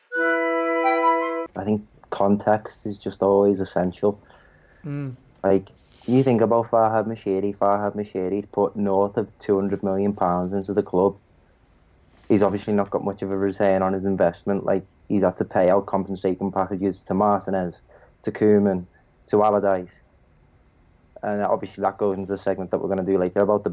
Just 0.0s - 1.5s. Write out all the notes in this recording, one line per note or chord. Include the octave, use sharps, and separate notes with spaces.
E4 B4 F#6
G5
B5
C6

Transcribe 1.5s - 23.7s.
I think context is just always essential. Like, you think about Farhad Moshiri, Farhad Moshiri's put north of £200 million pounds into the club. He's obviously not got much of a return on his investment. Like, he's had to pay out compensation packages to Martinez, to Koeman, to Allardyce. And obviously, that goes into the segment that we're going to do later about there